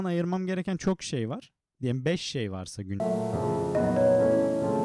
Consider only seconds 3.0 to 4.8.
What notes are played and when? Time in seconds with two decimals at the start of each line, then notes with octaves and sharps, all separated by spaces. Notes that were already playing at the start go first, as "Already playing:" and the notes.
Already playing: A#2 F#3 A3 E5
3.33 F2 C#3 F3 A3
3.75 A#2 F#3 B3 D#4 D#5
3.96 C#5
4.18 E3 A3 C#4
4.61 C#3 F3 A3 C4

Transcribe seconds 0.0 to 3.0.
ayırmam gereken çok şey var. Diyelim 5 şey varsa gün